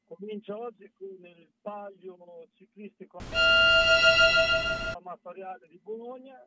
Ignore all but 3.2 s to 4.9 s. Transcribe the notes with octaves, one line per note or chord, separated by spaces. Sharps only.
E5 F6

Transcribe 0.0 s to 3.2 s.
Comincia oggi con il palio ciclistico